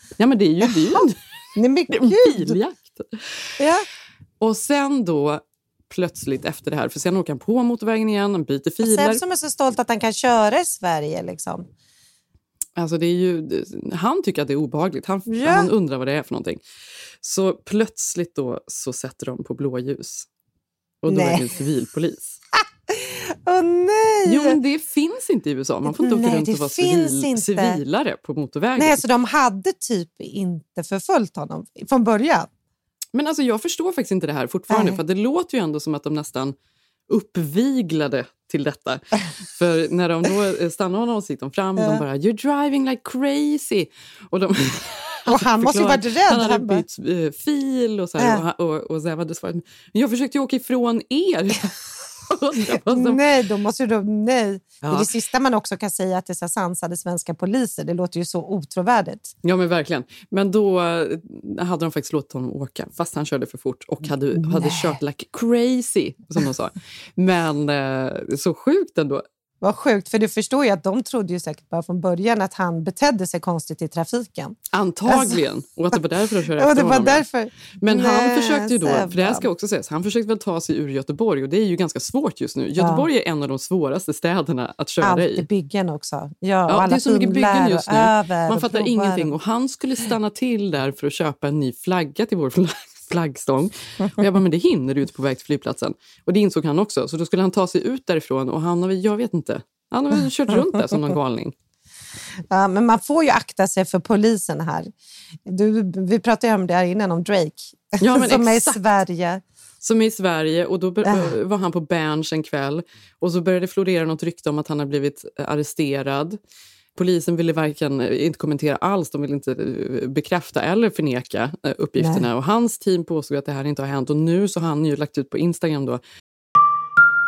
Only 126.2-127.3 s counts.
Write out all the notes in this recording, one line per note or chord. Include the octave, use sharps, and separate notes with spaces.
D6
F6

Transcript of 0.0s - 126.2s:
Ja men det är ju, en, Nej men biljakt. Ja. Och sen då plötsligt efter det här, för sen åker han på motorvägen igen, han byter Seb filer. som är så stolt att han kan köra i Sverige. Liksom. Alltså det är ju, han tycker att det är obehagligt. Han, Ja. han undrar vad det är för någonting. Så plötsligt då så sätter de på blåljus. Och då Nej. är det en civilpolis. Åh nej! Jo, men det finns inte i USA. Man får inte åka Nej, runt och vara civil, inte. civilare på motorvägen. Nej, så de hade typ inte förföljt honom från början? Men alltså, jag förstår faktiskt inte det här fortfarande. Nej. För det låter ju ändå som att de nästan uppviglade till detta. för när de då eh, stannar honom så gick de fram och de bara “You're driving like crazy”. Och, de, Och han måste ju varit rädd. Han hade Han bara- bytt eh, fil och, så här, Ja. och, han- och, och Zev hade svarat “Men jag försökte ju åka ifrån er”. Nej, då måste du, nej. Det är Ja. det sista man också kan säga att det är så sansade svenska poliser. Det låter ju så otrovärdigt. Ja, men verkligen. Men då eh, hade de faktiskt låtit honom åka, fast han körde för fort och hade, hade kört like crazy, som de sa. Men eh, så sjukt ändå. Vad sjukt, för du förstår ju att de trodde ju säkert bara från början att han betedde sig konstigt i trafiken. Antagligen. och att det var därför de körde efter det var honom. ja. därför. Men han Nej, försökte ju då, för det här ska också sägas, han försökte väl ta sig ur Göteborg och det är ju ganska svårt just nu. Göteborg är en av de svåraste städerna att köra Allt i. i byggen också. Ja, Ja, det är så mycket byggen just nu. Man fattar ingenting. Och han skulle stanna till där för att köpa en ny flagga till vår flag- flaggstång. Och jag bara, men det hinner du ute på väg till flygplatsen. Och det insåg han också. Så då skulle han ta sig ut därifrån och han har väl, jag vet inte, han har väl kört runt där som någon galning. Ja, men man får ju akta sig för polisen här. Du, vi pratade ju om det här innan, om Drake, Ja, som är i exakt. Sverige. Som är i Sverige och då Äh. var han på Berns en kväll och så började det florera något rykte om att han har blivit eh, arresterad. Polisen ville varken eh, inte kommentera alls, de ville inte eh, bekräfta eller förneka eh, uppgifterna. Nej. Och hans team påstod att det här inte har hänt. Och nu så har han ju lagt ut på Instagram då